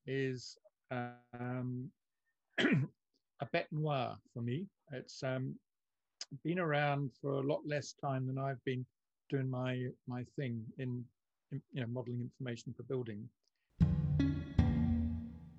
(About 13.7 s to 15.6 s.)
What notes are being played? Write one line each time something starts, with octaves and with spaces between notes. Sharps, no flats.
E2 D3 F3
C#4
E2 C#3 A#3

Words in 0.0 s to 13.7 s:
is um, a bête noire for me. It's um, been around for a lot less time than I've been doing my, my thing in you know, modeling information for building.